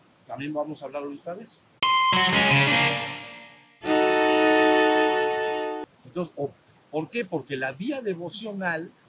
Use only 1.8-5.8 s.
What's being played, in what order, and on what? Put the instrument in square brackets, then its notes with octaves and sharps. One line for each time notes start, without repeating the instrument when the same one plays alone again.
[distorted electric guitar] C6
F#3 F#4
G#3 C#4
C#3
A#3 D4
[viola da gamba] D#4 F#4 A4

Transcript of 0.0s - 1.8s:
También vamos a hablar ahorita de eso.